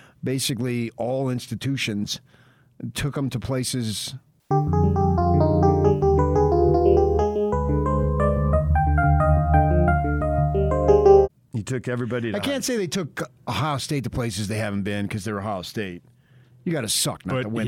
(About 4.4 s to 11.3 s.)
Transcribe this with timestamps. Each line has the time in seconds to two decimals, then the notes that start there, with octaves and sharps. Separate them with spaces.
4.50 D3 G4
4.67 F2
4.73 G#4
4.84 G3
4.96 G4
5.01 F2
5.18 F2 F4
5.34 D3
5.40 D#4
5.51 F2
5.63 G4
5.68 D3
5.84 G3 G#4
6.02 D#2 G4
6.18 D3 B4
6.35 D#2 G#4
6.52 D#2 F4
6.68 D#2
6.74 F4
6.85 G3
6.97 G4
7.03 D#2
7.19 G#3 G#4
7.36 G#3
7.52 D2 B4
7.69 D3
7.86 G#3 C5
8.03 D2
8.20 G#3 D5
8.37 D2
8.53 D#2 D#5
8.70 D#2
8.75 G5
8.87 D3
8.98 F5
9.03 D3
9.20 D#2 D#5
9.37 D#2
9.54 D3 G5
9.71 F3
9.88 D2 F5
10.04 D3
10.21 D2 D#5
10.38 D2
10.55 G3
10.71 D3 C5
10.88 G3 G#4
11.05 G3 G4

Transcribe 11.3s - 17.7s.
He took everybody. To I can't say they took Ohio State to places they haven't been because they're Ohio State. You got to suck not But to win.